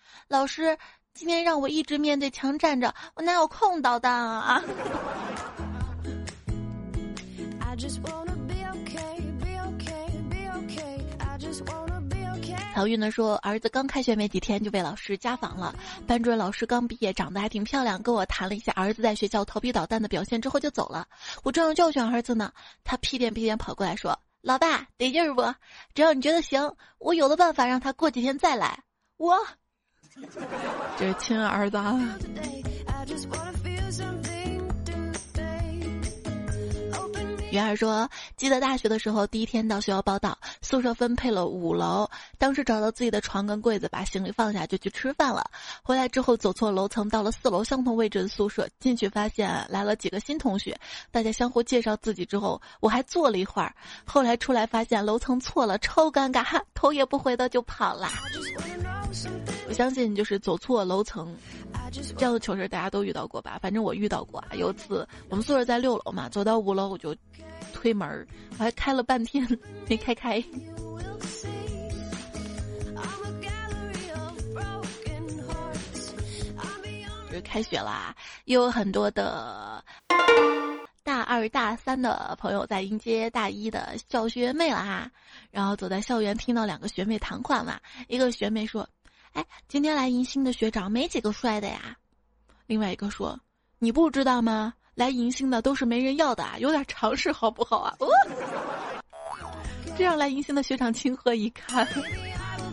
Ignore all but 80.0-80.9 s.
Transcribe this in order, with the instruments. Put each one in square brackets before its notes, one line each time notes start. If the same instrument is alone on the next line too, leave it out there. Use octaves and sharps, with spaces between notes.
[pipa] F4
F5
A#4
D4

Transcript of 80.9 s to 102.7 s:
大二大三的朋友在迎接大一的小学妹了哈。然后走在校园，听到两个学妹谈话嘛，一个学妹说：“哎，今天来迎新的学长没几个帅的呀。”另外一个说：“你不知道吗？来迎新的都是没人要的，有点常识好不好啊？”这样来迎新的学长情何以堪？